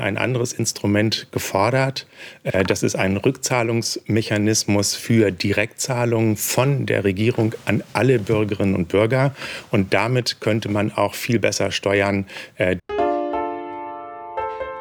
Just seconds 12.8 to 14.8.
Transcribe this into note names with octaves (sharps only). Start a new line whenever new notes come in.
G#4
D4 F4
F4 A4
A4 C5
C5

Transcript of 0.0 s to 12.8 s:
ein anderes Instrument gefordert. Äh, das ist ein Rückzahlungsmechanismus für Direktzahlungen von der Regierung an alle Bürgerinnen und Bürger. Und damit könnte man auch viel besser steuern, äh,